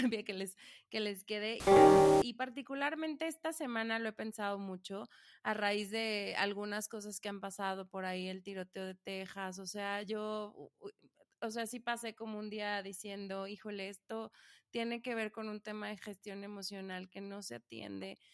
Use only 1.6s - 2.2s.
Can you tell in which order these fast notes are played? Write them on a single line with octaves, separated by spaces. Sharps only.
G3 C#4 D#3